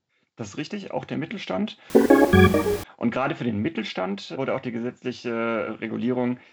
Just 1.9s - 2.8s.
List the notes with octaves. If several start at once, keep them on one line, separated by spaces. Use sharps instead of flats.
A#3 C#4 F#4 G4 A4 B4
C#4 D#4 F4 G#4 C#5 G#5
F#2 F#3 G#3 F#4 D6 G#6
D#4 A#4 D5
G#4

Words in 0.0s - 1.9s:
Das ist richtig, auch der Mittelstand.